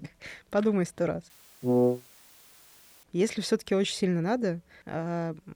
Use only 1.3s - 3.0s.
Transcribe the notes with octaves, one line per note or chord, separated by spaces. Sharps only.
B2